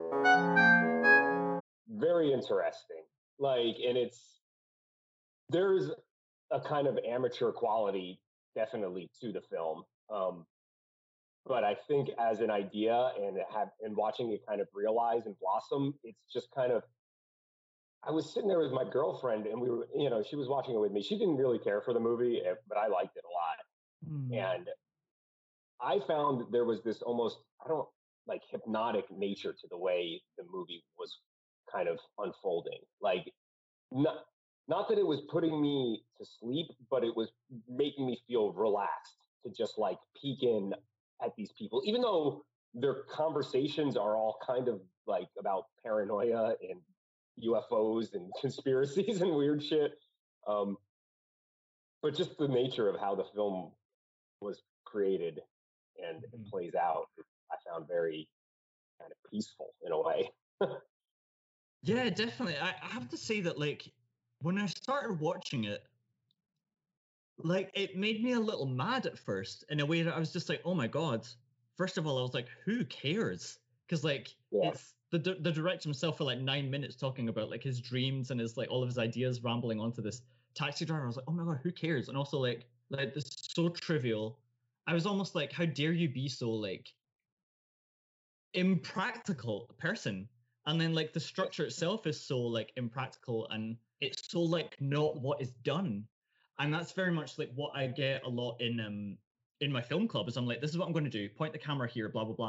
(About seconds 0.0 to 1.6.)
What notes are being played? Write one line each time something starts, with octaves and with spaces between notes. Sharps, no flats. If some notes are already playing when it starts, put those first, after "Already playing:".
Already playing: E2
C#3
F#5
F3
A#3 G5
E2
C#3 G#5
F3